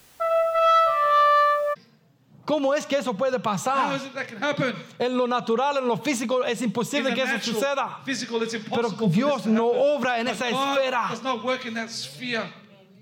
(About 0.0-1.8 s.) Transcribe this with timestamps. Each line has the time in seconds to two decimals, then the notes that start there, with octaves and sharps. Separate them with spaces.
0.21 E5
0.54 E5
0.88 D5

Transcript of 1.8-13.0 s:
¿Cómo es que eso puede How pasar? is it that can happen? En lo natural, en lo físico, es imposible que eso suceda. physical, it's Pero Dios no obra en But esa esfera. does not work in that sphere.